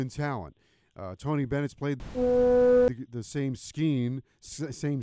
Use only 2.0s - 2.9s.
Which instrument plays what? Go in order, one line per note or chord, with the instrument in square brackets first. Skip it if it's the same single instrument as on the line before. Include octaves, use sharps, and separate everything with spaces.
[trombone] B3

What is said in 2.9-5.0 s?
the, the same scheme, s- same